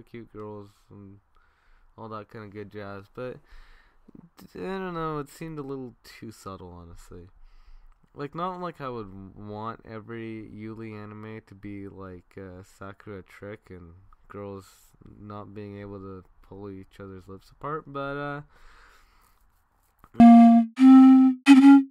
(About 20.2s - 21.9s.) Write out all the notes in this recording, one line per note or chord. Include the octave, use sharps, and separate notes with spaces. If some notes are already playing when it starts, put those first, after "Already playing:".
Already playing: A#3
C4
C#4
C4
C#4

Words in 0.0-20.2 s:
cute girls and all that kind of good jazz. But I don't know. It seemed a little too subtle, honestly. Like not like I would want every Yuri anime to be like uh, Sakura Trick and girls not being able to pull each other's lips apart, but uh, you